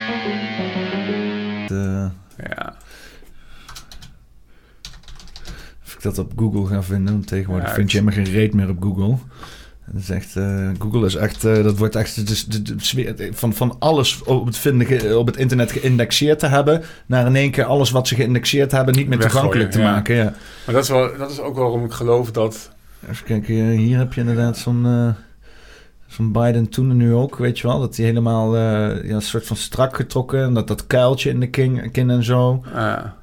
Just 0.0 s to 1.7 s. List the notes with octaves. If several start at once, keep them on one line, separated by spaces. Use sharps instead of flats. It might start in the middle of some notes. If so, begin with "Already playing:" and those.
Already playing: A2
A#3
G#3
G#2 F#3
F#3
G3
G#3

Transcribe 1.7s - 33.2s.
Uh, ja. Of ik dat op Google ga vinden. Tegenwoordig ja, vind je helemaal geen reet meer op Google. Dat is echt, uh, Google is echt, uh, dat wordt echt dus de, van, van alles op het, vinden, op het internet geïndexeerd te hebben, naar in één keer alles wat ze geïndexeerd hebben niet meer toegankelijk te maken. Ja. Maar dat is, wel, dat is ook waarom ik geloof dat. Even kijken, hier heb je inderdaad zo'n uh, zo'n Biden toen nu ook, weet je wel, dat hij helemaal ja, een soort van strak getrokken en dat dat kuiltje in de kin, kin en zo. Ah.